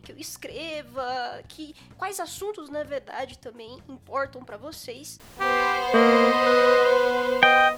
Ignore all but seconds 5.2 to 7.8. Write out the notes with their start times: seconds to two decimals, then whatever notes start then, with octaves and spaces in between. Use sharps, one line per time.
5.40 B3 G4 C5
5.94 A#3 D#5
6.46 B4
7.43 D#5 G5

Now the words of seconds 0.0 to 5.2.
que eu escreva, que quais assuntos na verdade também importam para vocês.